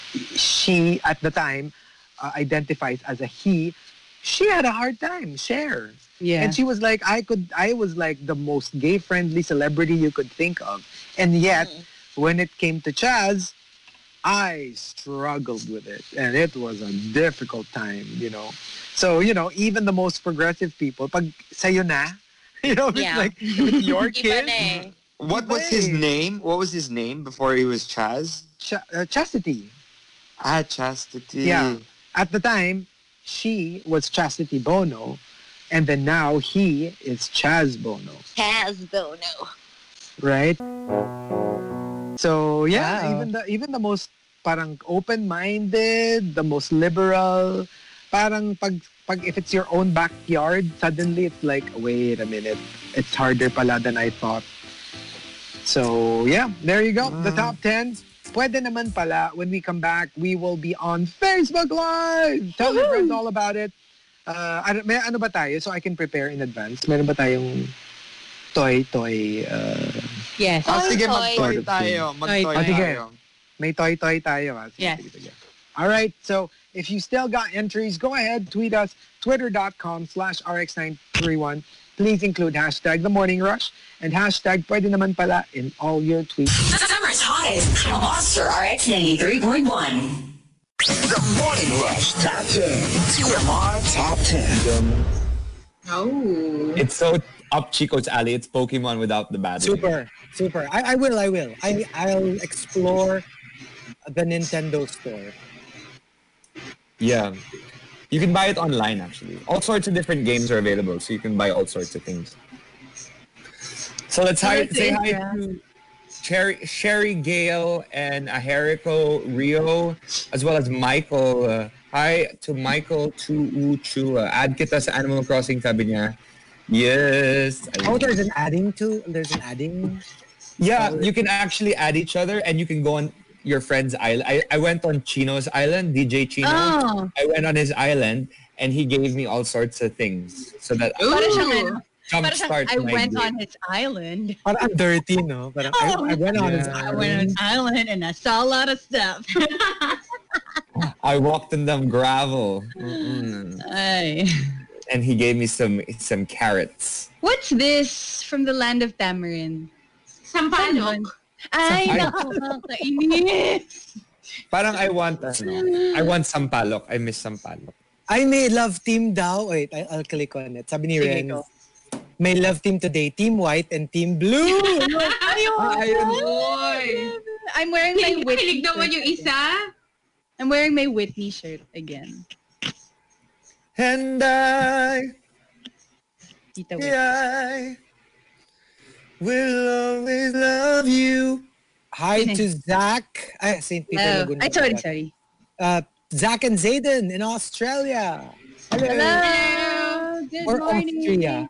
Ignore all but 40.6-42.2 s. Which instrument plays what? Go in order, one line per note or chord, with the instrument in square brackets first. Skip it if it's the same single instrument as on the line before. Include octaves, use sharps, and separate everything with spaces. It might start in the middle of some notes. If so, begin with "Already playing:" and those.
Already playing: [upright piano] B3
[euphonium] G#2 [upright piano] B2
[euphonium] G#2 [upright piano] F#3
[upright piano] B2